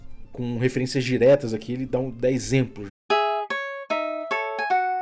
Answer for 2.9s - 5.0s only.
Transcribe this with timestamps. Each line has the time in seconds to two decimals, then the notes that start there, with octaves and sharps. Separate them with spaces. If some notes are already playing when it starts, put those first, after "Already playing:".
3.10 G#4 E5
3.50 C#5
3.90 D#4 E5
4.31 A4 C#5
4.59 G#5
4.70 F#4 F#5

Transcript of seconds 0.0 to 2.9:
com referências diretas aqui, ele dá, um, dá exemplos.